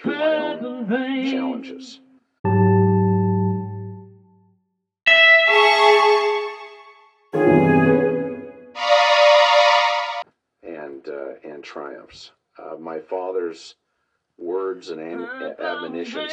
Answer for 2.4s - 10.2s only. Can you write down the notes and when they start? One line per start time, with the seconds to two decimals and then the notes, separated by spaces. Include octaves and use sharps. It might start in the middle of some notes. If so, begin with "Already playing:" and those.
2.44 G#2 F#3 G4 A5
5.07 E5
5.51 G#4 A5 C#6
7.33 D#3 F4 G#4 C#5
7.46 E2 G2 C3
7.84 B3 C#4
8.74 D5 F5 A#5 B5 C#6 D#6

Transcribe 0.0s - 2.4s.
through my own challenges